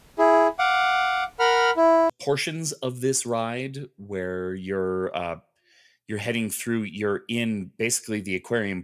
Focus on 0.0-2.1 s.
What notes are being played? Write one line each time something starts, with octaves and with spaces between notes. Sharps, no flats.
E4 G#4
F5 F#5 D6
A#4 F#5 B5 F6
E4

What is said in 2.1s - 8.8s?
portions of this ride where you're uh, you're heading through, you're in basically the aquarium